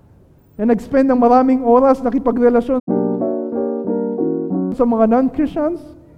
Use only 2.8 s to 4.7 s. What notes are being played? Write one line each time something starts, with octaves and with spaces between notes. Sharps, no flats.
B2 F#3 A#3 D4 G4
A#3 D4 F#4 C#5 E5
A#3 D4 G4 C#5
G3 A#3 D4 A#4
E3 A#3 C#4 F#4 A#4
F#3 C#4 F#4